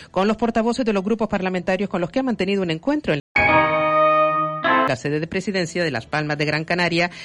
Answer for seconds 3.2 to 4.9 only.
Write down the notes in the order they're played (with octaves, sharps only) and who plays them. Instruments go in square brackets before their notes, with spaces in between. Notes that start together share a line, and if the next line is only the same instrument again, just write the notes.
[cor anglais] G#5 [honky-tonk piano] C#7
[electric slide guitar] D#3 D#4 [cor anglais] D#5
[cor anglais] C4 [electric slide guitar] E4 F4 A4